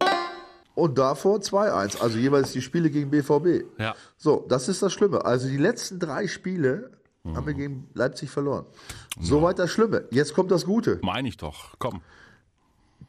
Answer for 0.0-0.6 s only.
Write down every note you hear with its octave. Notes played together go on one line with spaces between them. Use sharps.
F#4
G4
F4